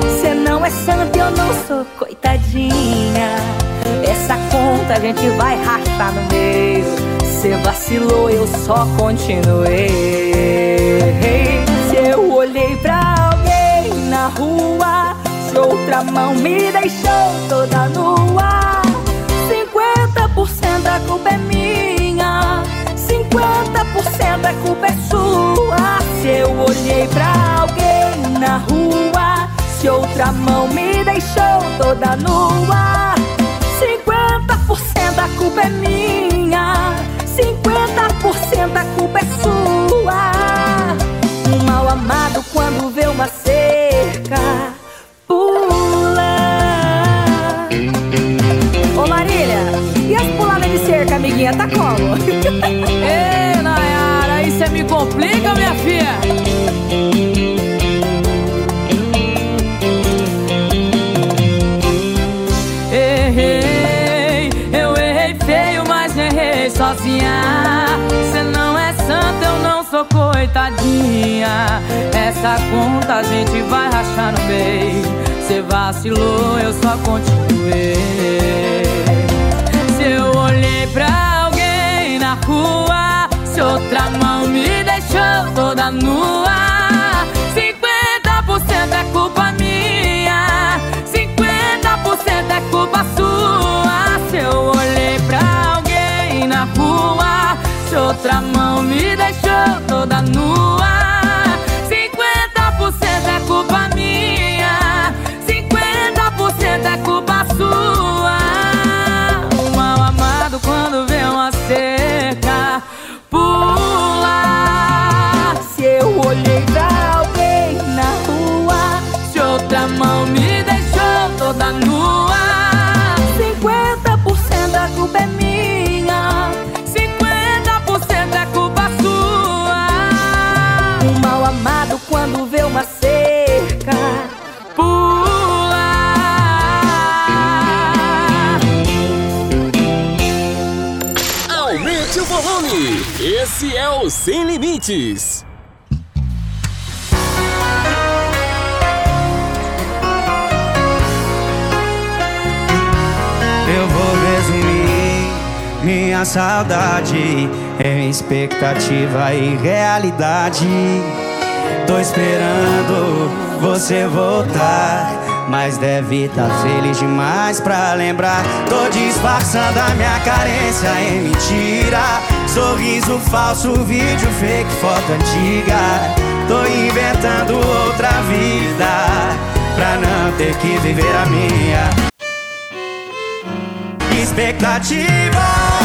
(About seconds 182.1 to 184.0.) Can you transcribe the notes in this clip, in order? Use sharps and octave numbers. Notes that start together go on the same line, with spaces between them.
D5
F#4 C5
A4 C5
G#2 F#3 F4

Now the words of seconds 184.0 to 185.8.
expectativa.